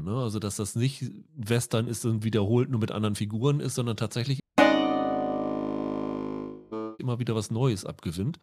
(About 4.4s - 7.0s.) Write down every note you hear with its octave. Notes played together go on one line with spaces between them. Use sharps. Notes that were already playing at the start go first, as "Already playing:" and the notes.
G#1 G#3 C#4 D#4 D5 D#5 F#5
A2